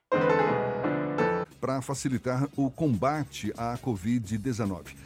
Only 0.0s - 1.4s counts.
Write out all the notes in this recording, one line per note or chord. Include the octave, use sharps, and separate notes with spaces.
E2 D3 G#3 C4 C5
B4
A4
G#4
C2 B2 G#3 B3
D2 D3 F3 B3 D4
F2 E3 A4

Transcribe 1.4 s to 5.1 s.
para facilitar o combate à Covid-19.